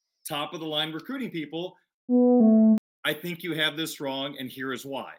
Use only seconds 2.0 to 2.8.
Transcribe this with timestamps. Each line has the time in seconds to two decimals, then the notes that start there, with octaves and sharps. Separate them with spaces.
2.09 B3
2.40 A3